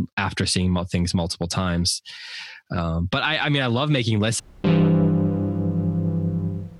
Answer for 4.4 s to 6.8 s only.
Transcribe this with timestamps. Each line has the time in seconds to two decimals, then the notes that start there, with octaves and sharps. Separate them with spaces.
4.64 G2 E3 F3 G3